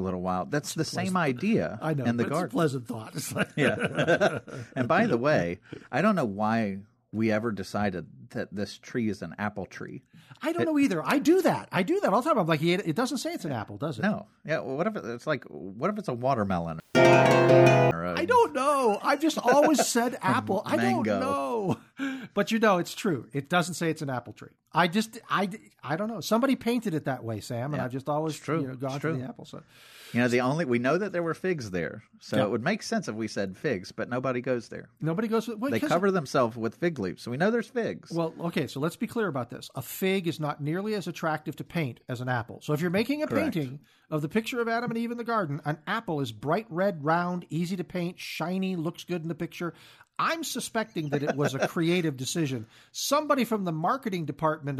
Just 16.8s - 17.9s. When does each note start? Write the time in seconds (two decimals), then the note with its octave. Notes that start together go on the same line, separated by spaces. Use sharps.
16.95 C3 F3 G#3 A#4
17.05 C5
17.13 B4
17.25 C#5
17.31 C5
17.49 C3 F3 G#3
17.66 B4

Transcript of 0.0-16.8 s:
a little while. That's the same idea. I know. In the garden, pleasant thought. yeah. and by the way, I don't know why we ever decided that this tree is an apple tree. I don't it, know either. I do that. I do that all the time. I'm like, it doesn't say it's an apple, does it? No. Yeah. Well, what if it's like, what if it's a watermelon